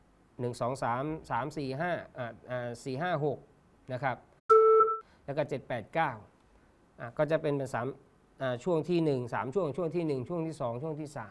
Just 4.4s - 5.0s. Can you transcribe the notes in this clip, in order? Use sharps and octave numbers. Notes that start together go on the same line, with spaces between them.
A4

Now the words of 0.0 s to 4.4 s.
1 2 3 3 4 5อ่า4 5 6นะครับ